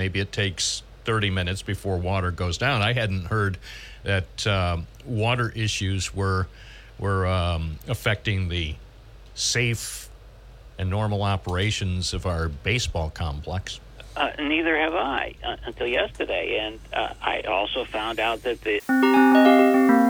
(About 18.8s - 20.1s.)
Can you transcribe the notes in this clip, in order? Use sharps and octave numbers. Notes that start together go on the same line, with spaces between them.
C4
G4 A#5
C4 G#5
C4 D#5
G4 F5
G4
C4
A#3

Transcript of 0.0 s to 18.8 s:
Maybe it takes 30 minutes before water goes down. I hadn't heard that um, water issues were were um, affecting the safe and normal operations of our baseball complex. Uh, neither have I uh, until yesterday, and uh, I also found out that the